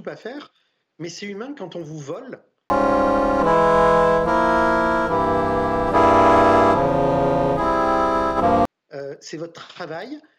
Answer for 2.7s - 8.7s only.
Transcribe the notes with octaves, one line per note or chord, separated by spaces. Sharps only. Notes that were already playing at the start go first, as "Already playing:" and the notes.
Already playing: G#2 G3 C#4 F4
E3 G#3 E4
F3 A#3 E4 A#4
G2 E3 A#3 E4 G4
G2 G3 A#3 E4 G#4
E2 C#3 F3
G3 C4 E4 G#4
G2 F3 A#3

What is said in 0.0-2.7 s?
pas faire. Mais c'est humain quand on vous vole,